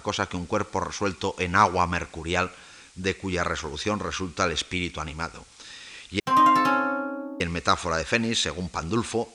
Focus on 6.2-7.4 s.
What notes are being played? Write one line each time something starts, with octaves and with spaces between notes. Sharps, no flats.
C4
D#4
F5
A4
C#4